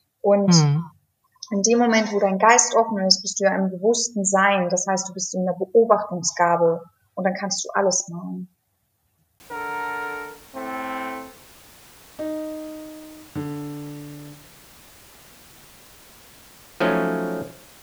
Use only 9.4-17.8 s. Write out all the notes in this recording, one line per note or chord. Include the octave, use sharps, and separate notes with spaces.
D3 A4 A#4
A2 A3 C4
D#4
D3
F3 F#3 A3 C#4 D#4